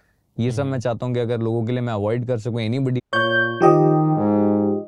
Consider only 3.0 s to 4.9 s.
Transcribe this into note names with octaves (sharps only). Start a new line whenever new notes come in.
A#2 C#5 G6
D#3 F3 G4 D#5
G#2